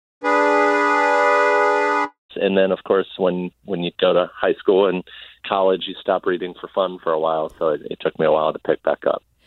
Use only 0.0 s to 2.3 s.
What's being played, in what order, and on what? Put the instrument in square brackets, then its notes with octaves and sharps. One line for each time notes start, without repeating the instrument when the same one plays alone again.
[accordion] D4 G#4 B4